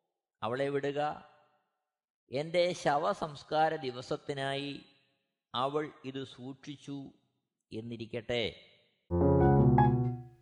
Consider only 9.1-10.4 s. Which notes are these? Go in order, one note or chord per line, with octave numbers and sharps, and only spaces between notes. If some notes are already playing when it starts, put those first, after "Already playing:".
Already playing: F2
C#3
C#2 F#5
B2
G#5